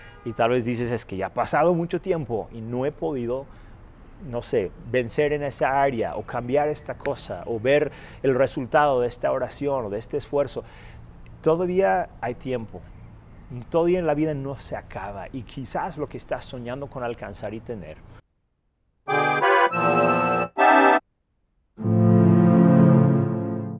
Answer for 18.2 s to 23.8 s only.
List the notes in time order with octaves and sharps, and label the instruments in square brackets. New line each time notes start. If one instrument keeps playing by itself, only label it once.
[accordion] B2 D3 G#4 G5 D6
F4 G4 B4 C#5 B5
E2 A#2 F3 E6
B3 C#4 D#4 G4 E5 A5
[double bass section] A2 C#3 F3